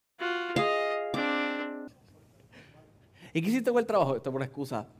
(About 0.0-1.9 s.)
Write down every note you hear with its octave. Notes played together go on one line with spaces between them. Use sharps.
F4 F#4
G#4 D#5 F5
C4 D4 D6